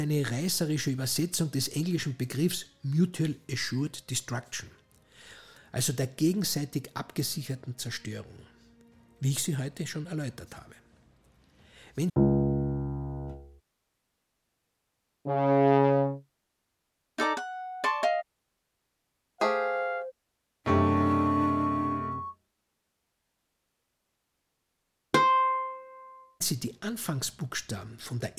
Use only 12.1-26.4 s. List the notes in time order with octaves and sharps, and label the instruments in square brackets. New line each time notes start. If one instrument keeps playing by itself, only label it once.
[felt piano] C#2
[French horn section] C#3
[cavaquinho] D#4 A4 D5 A#5
F#5
D5 A5 C6 C#6
D#5 F5
[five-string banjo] A3 G4 G#4 [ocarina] C5 [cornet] F5
[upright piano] B1 A3 G4 [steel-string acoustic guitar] F#2 C3 [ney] D4 [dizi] C#6
[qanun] C5